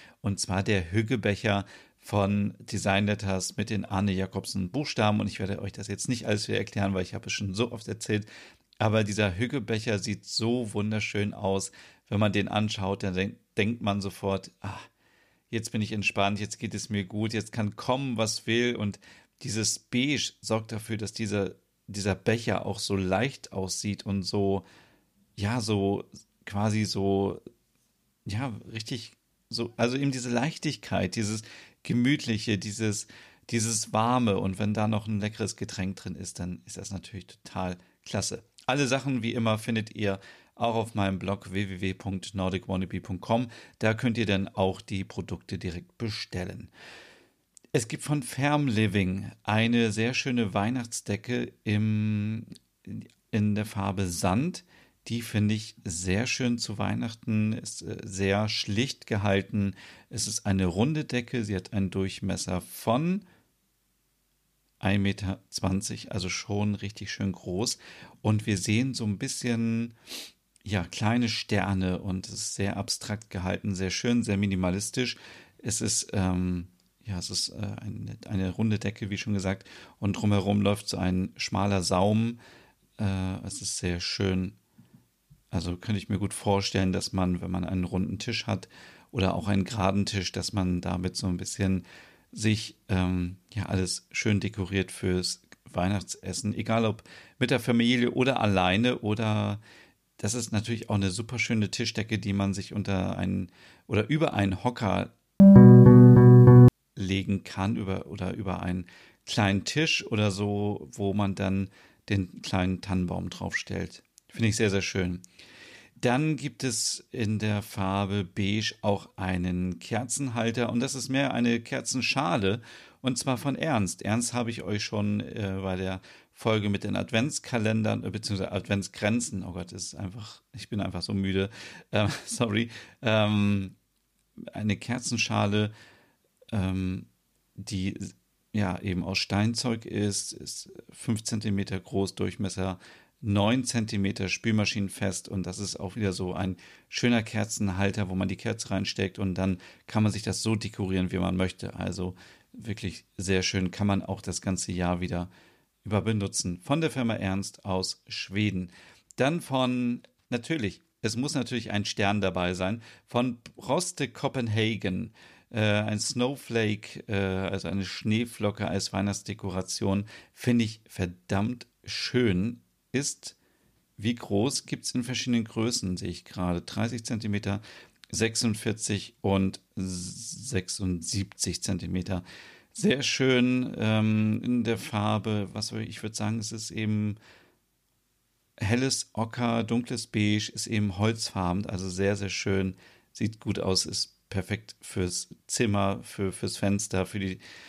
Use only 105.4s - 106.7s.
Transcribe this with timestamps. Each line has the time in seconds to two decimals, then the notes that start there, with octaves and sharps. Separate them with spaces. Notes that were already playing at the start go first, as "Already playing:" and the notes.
Already playing: G3
105.56 B2
105.86 B2
106.16 B2
106.47 B2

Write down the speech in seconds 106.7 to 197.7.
legen kann über oder über einen kleinen Tisch oder so, wo man dann den kleinen Tannenbaum draufstellt. Finde ich sehr, sehr schön. Dann gibt es in der Farbe Beige auch einen Kerzenhalter und das ist mehr eine Kerzenschale und zwar von Ernst. Ernst habe ich euch schon äh, bei der Folge mit den Adventskalendern äh, bzw. Adventsgrenzen. Oh Gott, ist einfach, ich bin einfach so müde. Äh, sorry. Ähm, eine Kerzenschale, ähm, die ja eben aus Steinzeug ist, ist 5 cm groß, Durchmesser 9 cm spülmaschinenfest und das ist auch wieder so ein schöner Kerzenhalter, wo man die Kerze reinsteckt und dann kann man sich das so dekorieren, wie man möchte. Also wirklich sehr schön, kann man auch das ganze Jahr wieder über benutzen. Von der Firma Ernst aus Schweden. Dann von, natürlich, es muss natürlich ein Stern dabei sein, von Roste Copenhagen. Äh, ein Snowflake, äh, also eine Schneeflocke als Weihnachtsdekoration, finde ich verdammt schön ist, wie groß gibt es in verschiedenen Größen, sehe ich gerade. 30 Zentimeter, 46 und 76 Zentimeter. Sehr schön ähm, in der Farbe. Was ich würde sagen, es ist eben helles Ocker, dunkles Beige, ist eben holzfarben, also sehr, sehr schön. Sieht gut aus, ist perfekt fürs Zimmer, für, fürs Fenster, für die